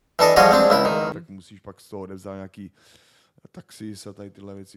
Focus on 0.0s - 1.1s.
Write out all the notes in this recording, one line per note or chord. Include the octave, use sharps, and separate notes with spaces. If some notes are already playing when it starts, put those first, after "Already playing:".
E3 D4 A4 D#5
F3 G3 F#4 G#4 C#5 D#5
G#3 C4 D4
C#2 E4 B5
D#3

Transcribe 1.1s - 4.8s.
tak musíš pak z toho odevzdat nějaký taxis a tady tyhle věci.